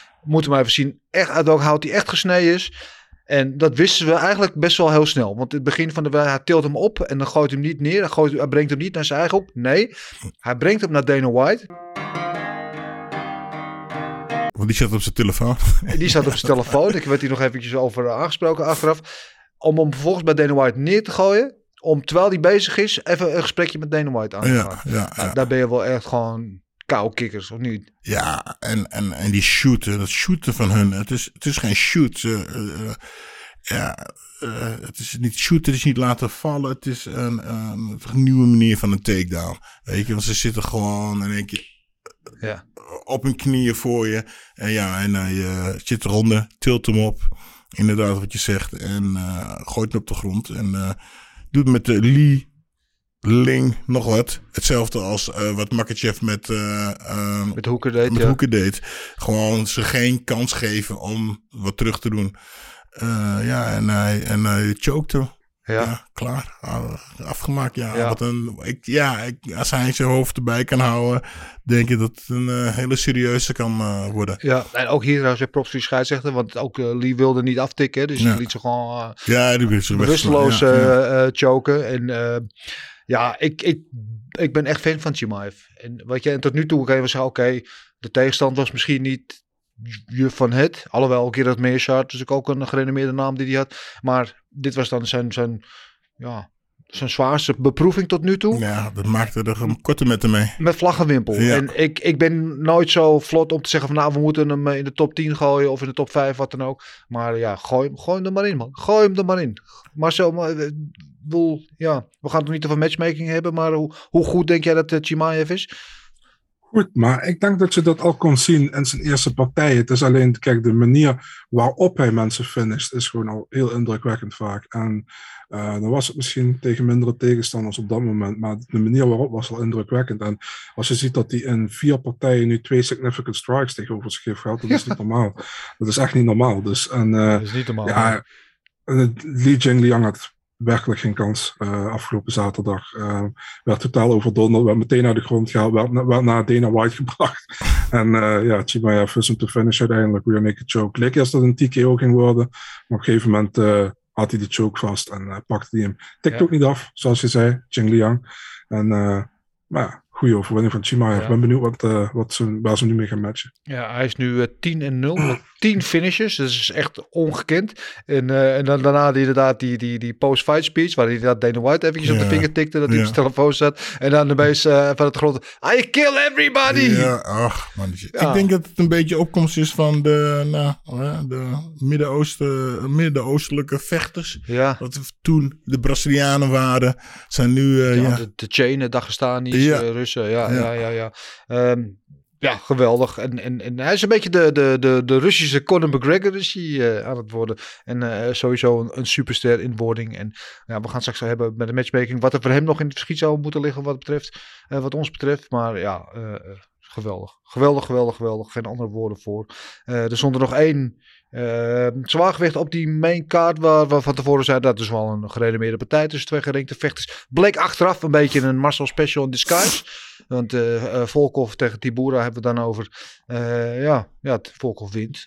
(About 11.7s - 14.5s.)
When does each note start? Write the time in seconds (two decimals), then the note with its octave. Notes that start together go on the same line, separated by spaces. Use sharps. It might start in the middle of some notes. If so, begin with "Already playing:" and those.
Already playing: F3
11.96 G#2 D#3 G3
12.15 F3
12.34 F2 D#3 G#3
12.73 F2 D#3
13.12 F2 D#3 G3
13.52 F2 D#3
13.90 F2 C3 D#3
14.30 C3 D#3 A#3